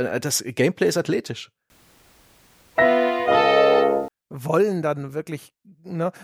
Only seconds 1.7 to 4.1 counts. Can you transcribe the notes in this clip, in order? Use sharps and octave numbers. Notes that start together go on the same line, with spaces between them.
B3 F4 E5 A#6
C#2 A4 D#5 F5 D#6